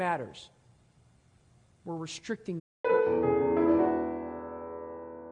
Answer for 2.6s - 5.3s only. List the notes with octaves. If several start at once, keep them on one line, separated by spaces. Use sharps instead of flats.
B4
F#3 A4
E2
C#3 G#4
E2
G#3 E4
D4
E2
F#4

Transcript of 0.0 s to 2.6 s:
matters. We're restricting